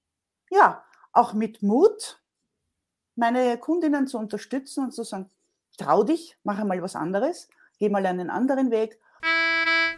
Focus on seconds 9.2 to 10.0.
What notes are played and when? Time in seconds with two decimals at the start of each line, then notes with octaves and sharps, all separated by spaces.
9.23 E4
9.65 E4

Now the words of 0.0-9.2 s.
ja, auch mit Mut, meine Kundinnen zu unterstützen und zu sagen, trau dich, mach einmal was anderes, geh mal einen anderen Weg.